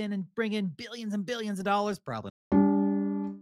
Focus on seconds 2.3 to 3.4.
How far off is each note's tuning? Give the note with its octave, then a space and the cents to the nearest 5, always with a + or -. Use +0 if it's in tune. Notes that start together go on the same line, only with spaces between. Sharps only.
G3 +30 D4 -30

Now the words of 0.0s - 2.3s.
in and bring in billions and billions of dollars. Probably